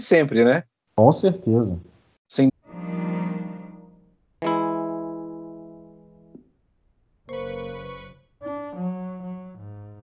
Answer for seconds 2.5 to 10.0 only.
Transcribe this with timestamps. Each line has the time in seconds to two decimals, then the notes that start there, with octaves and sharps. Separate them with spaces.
2.67 D#3 F3 G3 A#3 D4 D#4
4.42 E3 G#3 E4
7.29 F#1 C#3 A#3 B4 C5 C#6
8.43 D4
8.76 F#3
9.22 F#3
9.58 G#2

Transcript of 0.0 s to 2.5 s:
sempre, né? Com certeza. Sem